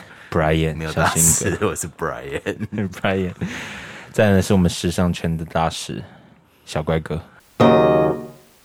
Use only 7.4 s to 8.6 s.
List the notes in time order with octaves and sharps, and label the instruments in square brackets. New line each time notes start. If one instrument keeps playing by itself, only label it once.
[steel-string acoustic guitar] D#2 C#3 F#3 D#5